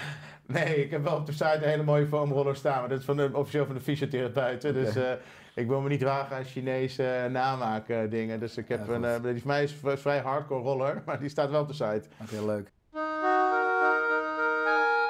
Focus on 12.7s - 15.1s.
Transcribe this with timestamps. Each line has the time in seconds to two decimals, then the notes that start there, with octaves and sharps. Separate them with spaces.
12.95 D#4
13.22 F#4
13.52 A#4
13.81 D#4
14.09 D#4
14.37 A#4
14.66 G#5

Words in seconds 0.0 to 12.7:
Nee, ik heb wel op de site een hele mooie foamroller staan, maar dat is van de, officieel van de fysiotherapeuten. Dus Oké. eh, ik wil me niet wagen aan Chinese eh, namaken dingen. Dus ik heb Ja, een, die voor mij is een vrij hardcore roller, maar die staat wel op de site. Ook heel leuk.